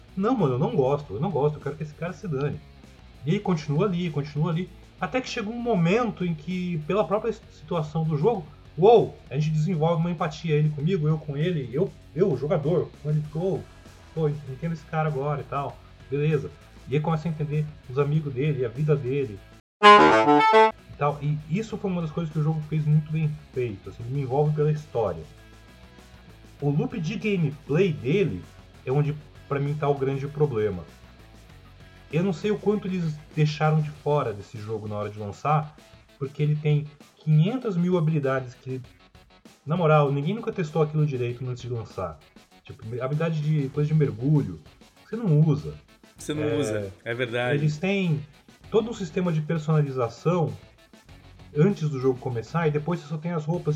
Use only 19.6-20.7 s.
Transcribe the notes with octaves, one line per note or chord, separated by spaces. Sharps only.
G#3
D#2
A2
D3
A4
A3